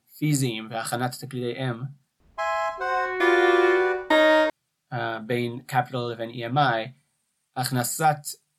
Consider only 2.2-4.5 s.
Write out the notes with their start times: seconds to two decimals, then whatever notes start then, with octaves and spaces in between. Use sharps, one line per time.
2.38 E5 G#5 C6
2.80 F#4 C5 F#5
3.20 F4 G4 B4 D5
4.10 D#4 A#4 C#5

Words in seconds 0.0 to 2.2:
פיזיים והכנת תקליטי M